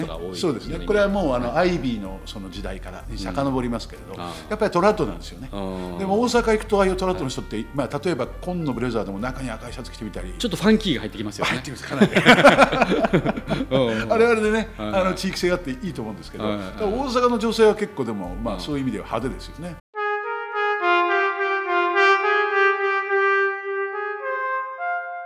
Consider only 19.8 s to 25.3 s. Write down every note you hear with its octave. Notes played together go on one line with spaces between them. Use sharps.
G#4
A#4
G#4
F4
G4
G4
F4
G4
G#4
G4
G4
G4
G4
G#4
C5
F5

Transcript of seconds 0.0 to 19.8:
人が多いそうですね。これはもうあの、アイビーのその時代から遡りますけれど、あやっぱりトラッドなんですよね、うんでも大阪行くとああいうトラッドの人って、まあ、例えば紺のブレザーでも中に赤いシャツ着てみたり。ちょっとファンキーが入ってきますよね。入ってます。かなり。うん。あれあれでね、はい。あの地域性があっていいと思うんですけど、大阪の女性は結構でも、まあ、そういう意味では派手ですよね。